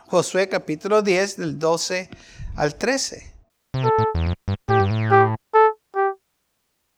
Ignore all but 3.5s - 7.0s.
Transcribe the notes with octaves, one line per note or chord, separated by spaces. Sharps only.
C3
B2 A4
A2
E2
F2
G2
A2 G4
G2
A2
G4
A4
G4